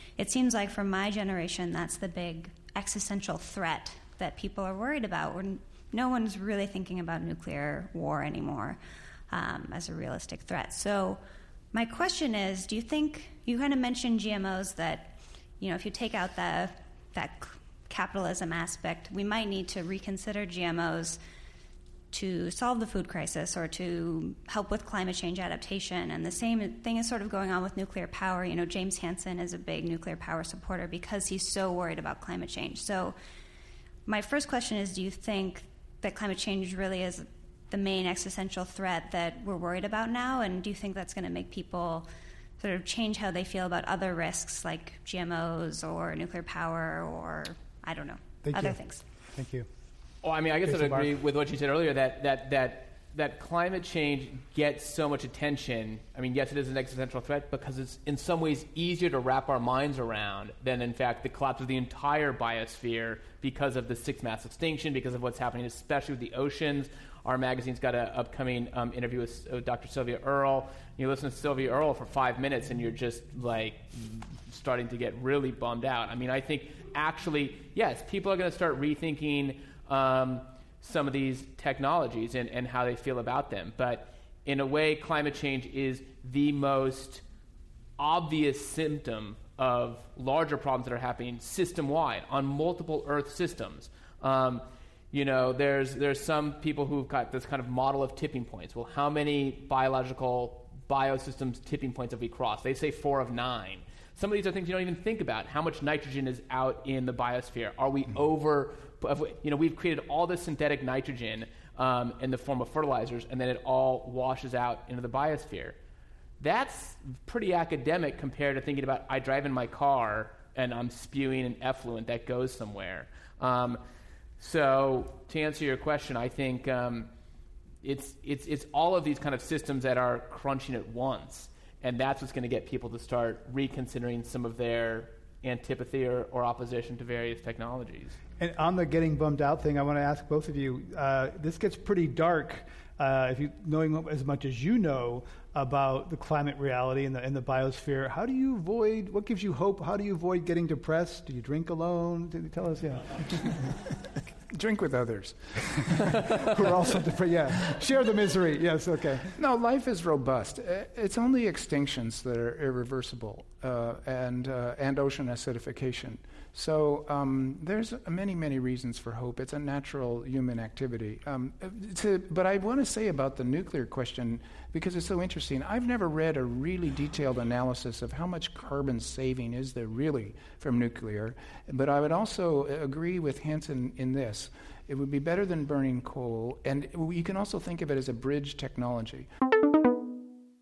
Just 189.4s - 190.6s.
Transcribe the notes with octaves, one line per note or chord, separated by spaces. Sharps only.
C4
A4
D4
D#4
B3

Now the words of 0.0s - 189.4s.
it seems like for my generation, that's the big existential threat that people are worried about. We're, no one's really thinking about nuclear war anymore um, as a realistic threat. So, my question is: Do you think you kind of mentioned GMOs that, you know, if you take out the that capitalism aspect, we might need to reconsider GMOs to solve the food crisis or to help with climate change adaptation. And the same thing is sort of going on with nuclear power. You know, James Hansen is a big nuclear power supporter because he's so worried about climate change. So, my first question is do you think that climate change really is the main existential threat that we're worried about now? And do you think that's going to make people sort of change how they feel about other risks like GMOs or nuclear power or, I don't know, Thank other you. things? Thank you. Oh, I mean, I guess Jason I'd agree with what you said earlier that, that, that, that climate change gets so much attention. I mean, yes, it is an existential threat because it's in some ways easier to wrap our minds around than, in fact, the collapse of the entire biosphere because of the sixth mass extinction, because of what's happening, especially with the oceans. Our magazine's got an upcoming um, interview with uh, Dr. Sylvia Earle. You listen to Sylvia Earle for five minutes, and you're just like starting to get really bummed out. I mean, I think actually, yes, people are going to start rethinking um, some of these technologies and, and how they feel about them. But in a way, climate change is the most obvious symptom of larger problems that are happening system wide on multiple Earth systems. Um, you know, there's there's some people who've got this kind of model of tipping points. Well, how many biological biosystems tipping points have we crossed? They say four of nine. Some of these are things you don't even think about. How much nitrogen is out in the biosphere? Are we over? We- You know, we've created all this synthetic nitrogen um, in the form of fertilizers, and then it all washes out into the biosphere. That's pretty academic compared to thinking about I drive in my car and I'm spewing an effluent that goes somewhere. Um, so, to answer your question, I think um, it's, it's, it's all of these kind of systems that are crunching at once. And that's what's going to get people to start reconsidering some of their antipathy or, or opposition to various technologies. And on the getting bummed out thing, I want to ask both of you. Uh, this gets pretty dark. Uh, if you knowing as much as you know about the climate reality and the, and the biosphere, how do you avoid? What gives you hope? How do you avoid getting depressed? Do you drink alone? You tell us? Yeah, Drink with others. who are also depressed. Yeah, share the misery. Yes, okay. No, life is robust. It's only extinctions that are irreversible, uh, and uh, and ocean acidification. So um, there's many many reasons for hope. It's a natural human activity. Um, to, but I want to say about the nuclear question because it's so interesting. I've never read a really detailed analysis of how much carbon saving is there really from nuclear. But I would also agree with Hansen in this. It would be better than burning coal, and you can also think of it as a bridge technology.